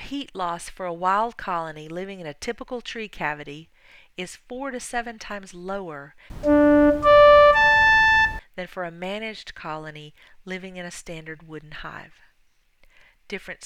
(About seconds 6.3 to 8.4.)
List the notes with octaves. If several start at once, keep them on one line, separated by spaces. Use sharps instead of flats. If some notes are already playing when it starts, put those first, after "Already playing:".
D4
D5
A5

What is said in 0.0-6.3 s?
heat loss for a wild colony living in a typical tree cavity is four to seven times lower